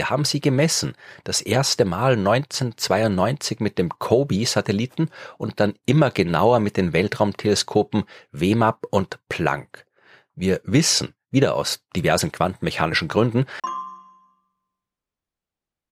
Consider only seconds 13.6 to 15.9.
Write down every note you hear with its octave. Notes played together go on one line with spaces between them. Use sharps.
C6 D6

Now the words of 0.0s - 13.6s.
Wir haben sie gemessen. Das erste Mal 1992 mit dem COBE-Satelliten und dann immer genauer mit den Weltraumteleskopen WMAP und Planck. Wir wissen, wieder aus diversen quantenmechanischen Gründen,